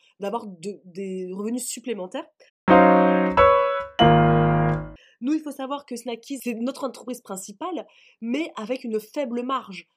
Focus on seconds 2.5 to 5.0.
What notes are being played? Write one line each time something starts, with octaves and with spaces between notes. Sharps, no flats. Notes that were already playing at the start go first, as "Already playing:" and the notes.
F#3 C#4 D#4 C5 F5
B4 C#5 B5 C#6 E6
G#1 A#3 F4 F#7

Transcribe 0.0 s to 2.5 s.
d'avoir de- des revenus supplémentaires.